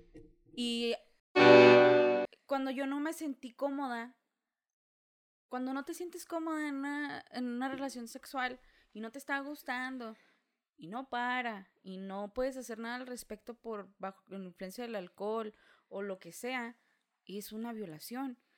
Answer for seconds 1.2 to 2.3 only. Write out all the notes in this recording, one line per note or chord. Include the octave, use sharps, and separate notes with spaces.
B2 G3 D4 F#4